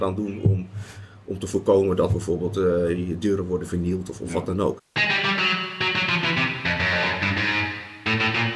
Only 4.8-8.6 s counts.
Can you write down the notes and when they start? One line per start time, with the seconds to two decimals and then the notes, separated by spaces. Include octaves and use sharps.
4.97 G#3
5.11 G3
5.25 G3
5.39 F#3
5.81 F#3
5.96 F#3
6.09 F3
6.24 E3
6.37 C3
6.66 F2
6.80 F#2
6.92 F2
7.03 F#2
7.22 G2
7.37 G#2
8.07 A2
8.21 A2
8.35 A#2